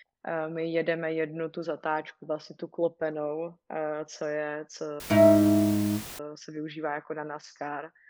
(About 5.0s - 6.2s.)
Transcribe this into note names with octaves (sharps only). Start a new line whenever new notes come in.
G#2 D#4 E4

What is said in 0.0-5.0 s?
uh, my jedeme jednu tu zatáčku, vlastně tu klopenou, uh, co je, co